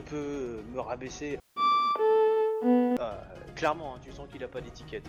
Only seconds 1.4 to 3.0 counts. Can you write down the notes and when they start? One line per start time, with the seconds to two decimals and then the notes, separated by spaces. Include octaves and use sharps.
1.58 D6
1.98 A4
2.63 B3